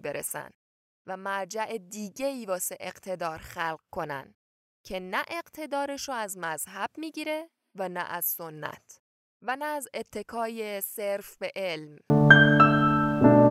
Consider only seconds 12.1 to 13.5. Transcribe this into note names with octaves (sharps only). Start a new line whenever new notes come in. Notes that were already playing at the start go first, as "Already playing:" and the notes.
Already playing: D3 A3 D4
G6
E6
B2 A3 D4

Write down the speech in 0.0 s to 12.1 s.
برسن و مرجع دیگه ای واسه اقتدار خلق کنن که نه اقتدارش رو از مذهب می‌گیره و نه از سنت و نه از اتکای صرف به علم